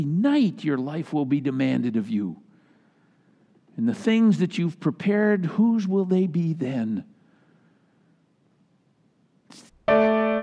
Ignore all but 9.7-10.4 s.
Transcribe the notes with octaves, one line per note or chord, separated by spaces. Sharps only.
A3 D5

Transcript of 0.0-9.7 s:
night your life will be demanded of you. And the things that you've prepared, whose will they be then? It's